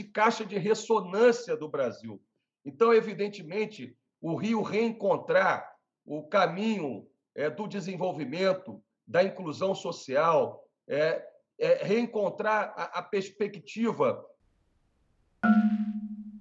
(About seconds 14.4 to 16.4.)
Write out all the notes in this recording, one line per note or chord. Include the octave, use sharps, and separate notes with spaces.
G#3 A3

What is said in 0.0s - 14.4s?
de caixa de ressonância do Brasil. Então, evidentemente, o Rio reencontrar o caminho é, do desenvolvimento, da inclusão social, é, é reencontrar a, a perspectiva